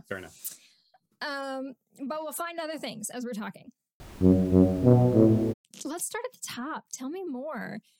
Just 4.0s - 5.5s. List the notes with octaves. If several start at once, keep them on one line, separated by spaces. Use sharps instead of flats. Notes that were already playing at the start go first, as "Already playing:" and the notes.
F#2
F#2
B2
A2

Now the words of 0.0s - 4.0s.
Fair enough. Um, but we'll find other things as we're talking.